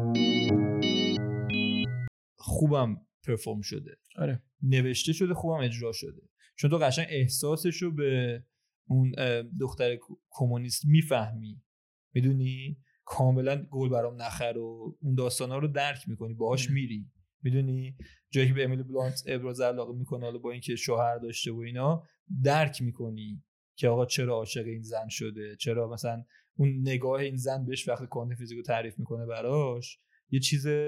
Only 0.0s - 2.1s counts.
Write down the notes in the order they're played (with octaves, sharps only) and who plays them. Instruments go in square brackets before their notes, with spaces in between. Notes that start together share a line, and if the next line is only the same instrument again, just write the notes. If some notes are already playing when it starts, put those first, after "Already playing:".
Already playing: [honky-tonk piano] A#2
[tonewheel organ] F#3 B3 D#4 F#4
[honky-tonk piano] G#2 [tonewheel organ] C#3
[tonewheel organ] F#3 B3 D#4 F#4
B2
G#3 B3
B2